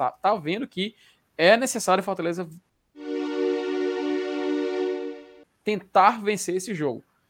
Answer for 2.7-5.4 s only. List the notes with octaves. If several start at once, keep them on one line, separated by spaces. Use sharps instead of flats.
D4 F#4 A#4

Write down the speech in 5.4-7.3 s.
tentar vencer esse jogo.